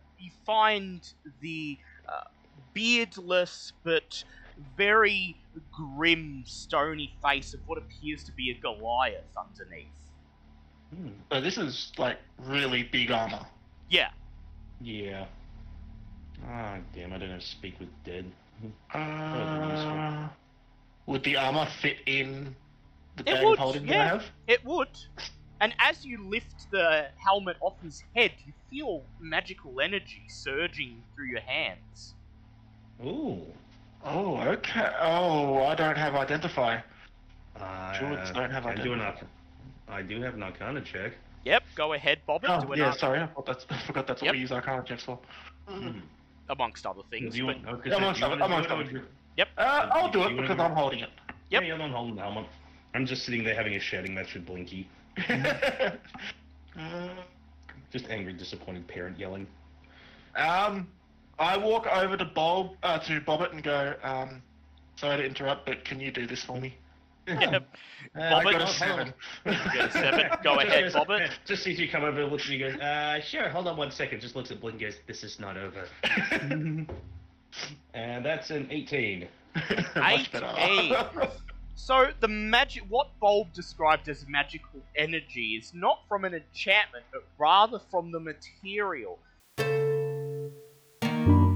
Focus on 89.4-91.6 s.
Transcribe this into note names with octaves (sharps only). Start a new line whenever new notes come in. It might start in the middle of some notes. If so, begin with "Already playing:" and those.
C#3 A4 C5
D#3 A#3
F#2 D4 B5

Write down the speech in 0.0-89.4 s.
you find the uh, beardless but very grim, stony face of what appears to be a Goliath underneath. Hmm. So, this is, like, really big armor. Yeah, Yeah. Ah, damn! I don't have speak with dead. Uh, would the armor fit in the It bag would, of holding yeah. that I have? It would. And as you lift the helmet off his head, you feel magical energy surging through your hands. Ooh. Oh, okay. Oh, I don't have identify. Uh, Druids don't have I do an identity. arc- I do have an Arcana check. Yep, go ahead, Bob. Oh, yeah, arc- sorry. I, thought that's, I forgot that's Yep. what we use Arcana checks for. Hmm. amongst other things. Do you but? Okay, so amongst you other- wanna amongst do it other- or- Uh, I'll do You it because? I'm holding it. Yep. Yeah, you're not holding the helmet. I'm just sitting there having a shouting match with Blinky. Uh, Just angry, disappointed parent yelling. um, I walk over to Bob uh, to Bobbit and go, um, sorry to interrupt, but can you do this for me? yep. Uh, I Bobbit, got a seven. on. You got a seven. Go ahead, Bobbit. Just sees you come over, and looks at you, goes, uh, sure, hold on one second. Just looks at Blink goes, this is not over. and that's an 18. Much better. Eighteen. So the magic, what Bulb described as magical energy, is not from an enchantment, but rather from the material.